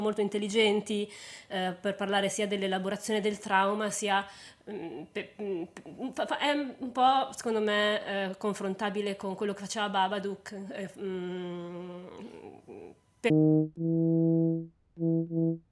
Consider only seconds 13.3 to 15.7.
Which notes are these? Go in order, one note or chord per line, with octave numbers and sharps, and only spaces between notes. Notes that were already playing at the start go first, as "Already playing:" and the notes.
Already playing: D#3
E3
E3
E3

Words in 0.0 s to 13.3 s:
molto intelligenti eh, per parlare sia dell'elaborazione del trauma, sia mm, mm, è un po' secondo me eh, confrontabile con quello che faceva Babadook. Mm,